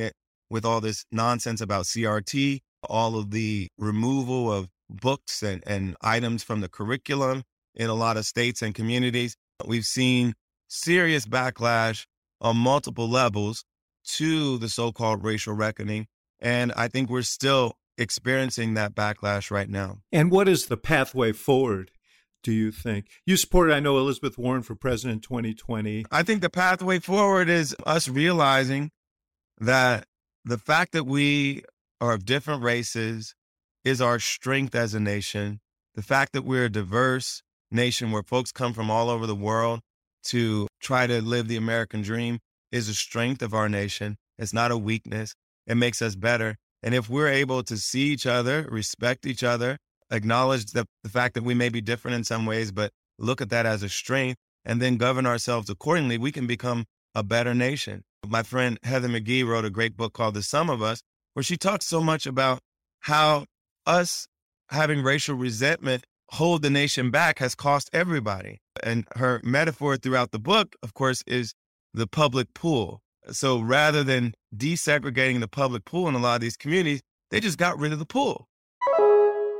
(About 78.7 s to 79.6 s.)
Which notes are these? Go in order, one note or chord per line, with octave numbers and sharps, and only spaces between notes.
B5
C#5
E5
G#4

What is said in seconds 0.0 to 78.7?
it with all this nonsense about CRT, all of the removal of books and, and items from the curriculum in a lot of states and communities. We've seen serious backlash on multiple levels to the so called racial reckoning. And I think we're still experiencing that backlash right now. And what is the pathway forward? Do you think you supported? I know Elizabeth Warren for president 2020. I think the pathway forward is us realizing that the fact that we are of different races is our strength as a nation. The fact that we're a diverse nation where folks come from all over the world to try to live the American dream is a strength of our nation. It's not a weakness. It makes us better. And if we're able to see each other, respect each other, acknowledge the, the fact that we may be different in some ways, but look at that as a strength and then govern ourselves accordingly, we can become a better nation. My friend Heather McGhee wrote a great book called The Sum of Us, where she talks so much about how us having racial resentment hold the nation back has cost everybody. And her metaphor throughout the book, of course, is the public pool. So rather than desegregating the public pool in a lot of these communities, they just got rid of the pool.